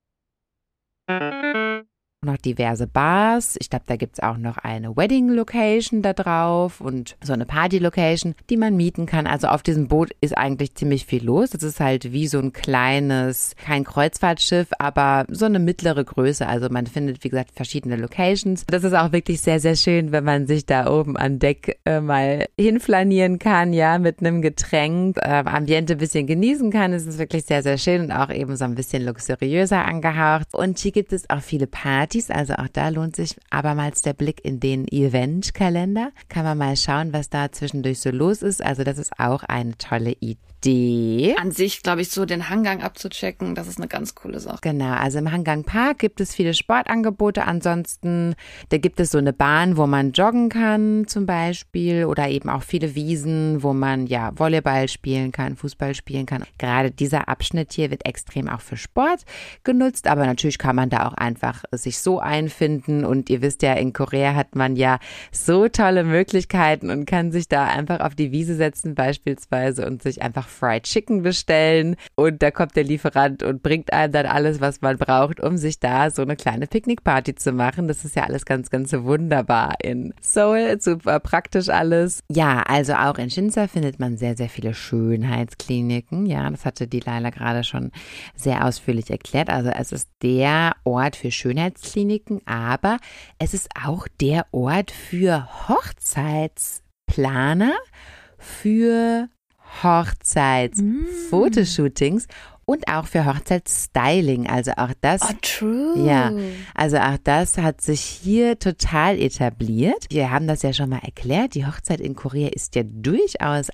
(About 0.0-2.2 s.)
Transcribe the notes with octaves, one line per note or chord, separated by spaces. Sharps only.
F#3
D3
C#4
D4
A3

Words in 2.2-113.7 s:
noch diverse Bars. Ich glaube, da gibt's auch noch eine Wedding-Location da drauf und so eine Party-Location, die man mieten kann. Also auf diesem Boot ist eigentlich ziemlich viel los. Das ist halt wie so ein kleines, kein Kreuzfahrtschiff, aber so eine mittlere Größe. Also man findet, wie gesagt, verschiedene Locations. Das ist auch wirklich sehr, sehr schön, wenn man sich da oben an Deck äh, mal hinflanieren kann. Ja, ja, mit einem Getränk äh, Ambiente ein bisschen genießen kann. Es ist wirklich sehr, sehr schön und auch eben so ein bisschen luxuriöser angehaucht. Und hier gibt es auch viele Partys, also auch da lohnt sich abermals der Blick in den Eventkalender. Kann man mal schauen, was da zwischendurch so los ist. Also das ist auch eine tolle Idee. Idee. An sich, glaube ich, so den Hangang abzuchecken, das ist eine ganz coole Sache. Genau, also im Hangang Park gibt es viele Sportangebote. Ansonsten, da gibt es so eine Bahn, wo man joggen kann zum Beispiel oder eben auch viele Wiesen, wo man ja Volleyball spielen kann, Fußball spielen kann. Gerade dieser Abschnitt hier wird extrem auch für Sport genutzt, aber natürlich kann man da auch einfach sich so einfinden und ihr wisst ja, in Korea hat man ja so tolle Möglichkeiten und kann sich da einfach auf die Wiese setzen beispielsweise und sich einfach Fried Chicken bestellen und da kommt der Lieferant und bringt einem dann alles, was man braucht, um sich da so eine kleine Picknickparty zu machen. Das ist ja alles ganz, ganz wunderbar in Seoul, super praktisch alles. Ja, also auch in Shinsa findet man sehr, sehr viele Schönheitskliniken. Ja, das hatte die Laila gerade schon sehr ausführlich erklärt. Also es ist der Ort für Schönheitskliniken, aber es ist auch der Ort für Hochzeitsplaner, für Hochzeitsfotoshootings und auch für Hochzeitsstyling. Also auch das. Oh, true. Ja, also auch das hat sich hier total etabliert. Wir haben das ja schon mal erklärt. Die Hochzeit in Korea ist ja durchaus